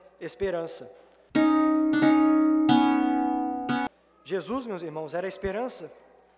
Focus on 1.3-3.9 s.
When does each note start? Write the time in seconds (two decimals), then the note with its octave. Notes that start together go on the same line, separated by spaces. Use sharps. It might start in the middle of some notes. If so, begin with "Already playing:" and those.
1.35 C#4 D#4
1.93 D4
2.02 C#4 D#4
2.69 B3 C#4
3.69 B3 C#4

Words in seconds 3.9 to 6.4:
Jesus, meus irmãos, era a esperança